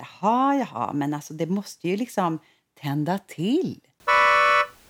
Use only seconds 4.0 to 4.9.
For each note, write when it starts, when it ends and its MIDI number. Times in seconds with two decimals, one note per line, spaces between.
4.08 4.61 71
4.08 4.61 74
4.08 4.61 83
4.08 4.61 85
4.08 4.61 88